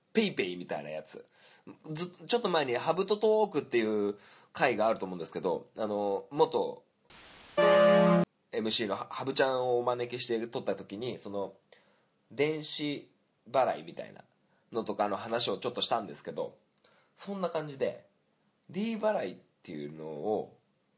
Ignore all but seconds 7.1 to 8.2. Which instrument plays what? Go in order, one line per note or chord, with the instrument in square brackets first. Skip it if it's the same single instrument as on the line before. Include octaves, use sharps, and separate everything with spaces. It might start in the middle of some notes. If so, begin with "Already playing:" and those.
[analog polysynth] F3 G#3 [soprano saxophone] D5